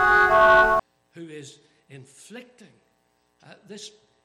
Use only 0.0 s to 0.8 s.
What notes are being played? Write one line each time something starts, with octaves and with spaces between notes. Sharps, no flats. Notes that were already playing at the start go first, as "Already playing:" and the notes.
Already playing: F#4 G#4
A3 F#4
A3